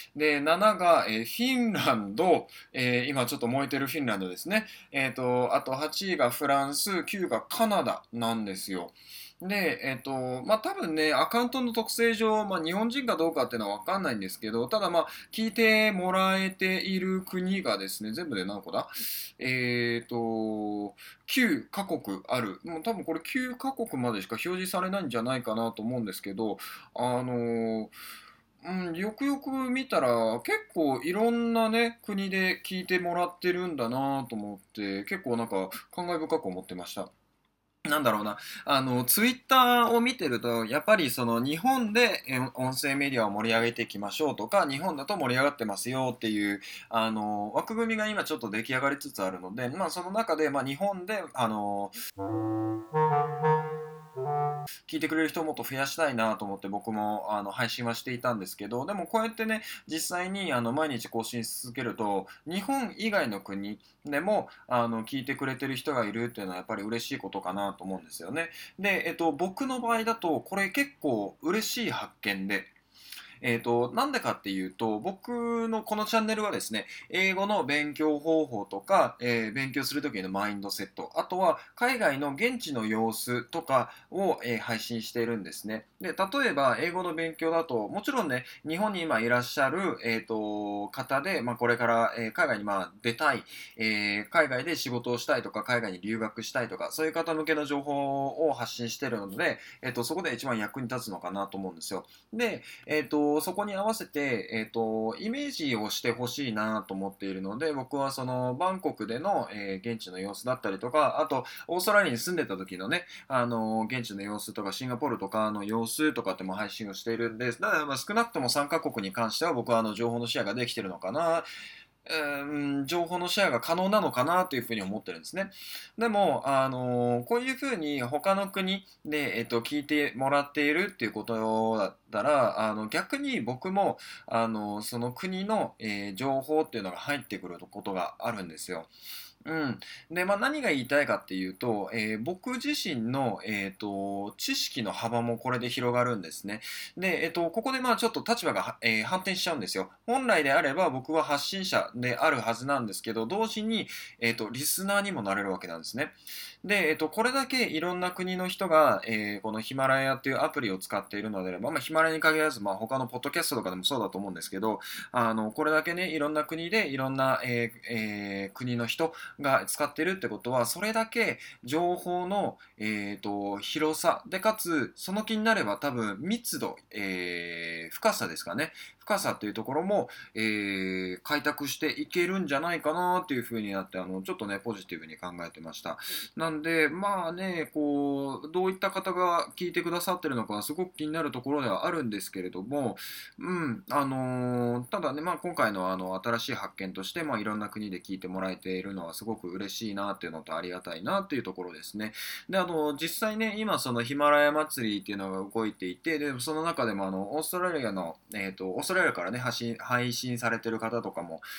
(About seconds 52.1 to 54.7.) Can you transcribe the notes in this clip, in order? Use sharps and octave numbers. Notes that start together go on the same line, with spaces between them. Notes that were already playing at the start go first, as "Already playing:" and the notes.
G2
A2
D#3
D3
D#3
C3
D3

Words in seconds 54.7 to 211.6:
聞いてくれる人をもっと増やしたいなと思って僕も、あの、配信はしていたんですけど、でもこうやってね、実際に、あの、毎日更新し続けると、日本以外の国でも、あの、聞いてくれてる人がいるっていうのはやっぱり嬉しいことかなと思うんですよね。で、えっと、僕の場合だと、と、これ結構嬉しい発見で、えっ、ー、と、なんでかっていうと、僕のこのチャンネルはですね、英語の勉強方法とか、えー、勉強するときのマインドセット、あとは海外の現地の様子とかを、えー、配信しているんですね。で、例えば英語の勉強だと、もちろんね、日本に今いらっしゃる、えっ、と、方で、まあ、これから、え海外にまあ出たい、え海外で仕事をしたいとか、海外に留学したいとか、そういう方向けの情報を発信しているので、えっ、と、そこで一番役に立つのかなと思うんですよ。で、えっ、と、そこに合わせて、えっ、と、イメージをしてほしいなと思っているので、僕はその、バンコクでの、えー、現地の様子だったりとか、あと、オーストラリアに住んでた時のね、あの、現地の様子とか、シンガポールとかの様子とかっても配信をしているんです。だから、まあ、少なくとも3カ国に関しては僕はあの、情報の視野ができてるのかな、うん、情報のシェアが可能なのかなというふうに思ってるんですね。でも、あのー、こういうふうに他の国で、えっと、聞いてもらっているっていうことだったら、あの、逆に僕も、あの、その国の、えー、情報っていうのが入ってくることがあるんですよ。うん。で、まあ、何が言いたいかっていうと、えー、僕自身の、えっ、ー、と、知識の幅もこれで広がるんですね。で、えっ、ー、と、ここでまあちょっと立場が、え反転しちゃうんですよ。本来であれば僕は発信者であるはずなんですけど、同時に、えっ、と、リスナーにもなれるわけなんですね。で、えっと、これだけいろんな国の人が、えー、このヒマラヤっていうアプリを使っているのであれば、まあ、ヒマラヤに限らず、まあ、他のポッドキャストとかでもそうだと思うんですけど、あの、これだけね、いろんな国でいろんな、ええ、国の人が使ってるってことは、それだけ情報の、え、ー、と、広さで、かつ、その気になれば多分密度、えー、深さですかね。深さっていうところも、えー、開拓していけるんじゃないかなっていうふうになって、あの、ちょっとね、ポジティブに考えてました。なんで、まあね、こう、どういった方が聞いてくださってるのか、すごく気になるところではあるんですけれども、うん、あのー、ただね、まあ今回のあの、新しい発見として、まあいろんな国で聞いてもらえているのはすごく嬉しいなっていうのとありがたいなっていうところですね。で、あの、実際ね、今そのヒマラヤ祭りっていうのが動いていて、で、その中でもあの、オーストラリアの、えっ、ー、と、オーストラリアからね、発信配信されてる方とかも、